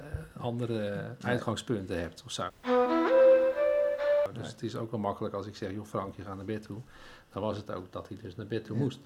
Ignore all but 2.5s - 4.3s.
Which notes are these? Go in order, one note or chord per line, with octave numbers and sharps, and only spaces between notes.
B3
E4
C5
D5
D5